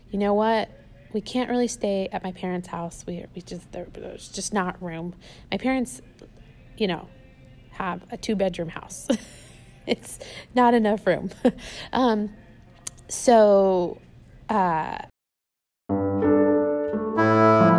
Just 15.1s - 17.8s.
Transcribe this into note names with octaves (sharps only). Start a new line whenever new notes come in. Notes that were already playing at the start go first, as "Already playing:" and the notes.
G2
D4 A4
A3
A2 E4
F3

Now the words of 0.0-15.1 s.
you know what? We can't really stay at my parents' house. We, we just there, there's just not room. My parents, you know, have a two bedroom house. it's not enough room. um, so uh,